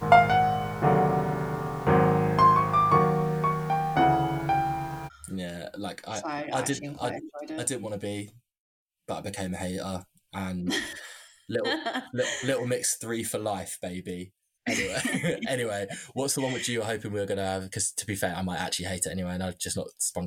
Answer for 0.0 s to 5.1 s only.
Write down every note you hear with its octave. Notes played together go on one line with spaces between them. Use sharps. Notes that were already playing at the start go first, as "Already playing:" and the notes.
Already playing: A#1 G#2 D#3
F5
F#5
F1 D#2 D3 F#3
G#1 G#2 D#3 F#3
C6
C#6
D6
D#2 D#3 F#3 C#6
C#6
G5
D2 C#3 E3 F#5
G5